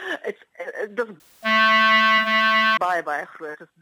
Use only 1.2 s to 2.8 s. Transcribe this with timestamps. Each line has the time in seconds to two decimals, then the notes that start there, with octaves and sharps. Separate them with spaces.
1.44 A3
2.25 A3